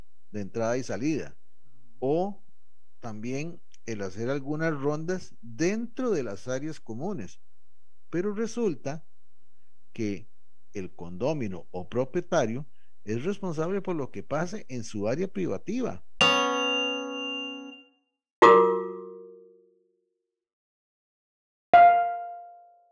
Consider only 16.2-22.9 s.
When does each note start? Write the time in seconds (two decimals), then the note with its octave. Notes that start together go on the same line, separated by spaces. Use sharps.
16.21 B3 C#4 F7
18.42 F4 F#4 A#4 D6 D#6
21.74 F5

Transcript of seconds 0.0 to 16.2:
de entrada y salida o también el hacer algunas rondas dentro de las áreas comunes. Pero resulta que el condomino o propietario es responsable por lo que pase en su área privativa